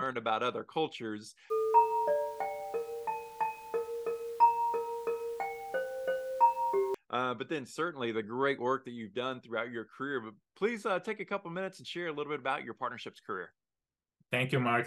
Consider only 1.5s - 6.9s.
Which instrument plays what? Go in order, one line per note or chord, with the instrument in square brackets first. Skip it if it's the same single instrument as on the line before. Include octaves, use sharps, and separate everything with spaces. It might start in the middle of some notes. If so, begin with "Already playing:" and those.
Already playing: [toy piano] A4
A#5
D5
G5
A#4
A5
A5
A#4
A#4
A#5
A#4
A#4
G5
C5
C5
A#5
G4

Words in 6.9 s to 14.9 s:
uh, but then certainly the great work that you've done throughout your career. But please uh, take a couple minutes and share a little bit about your partnerships career. Thank you, Mark.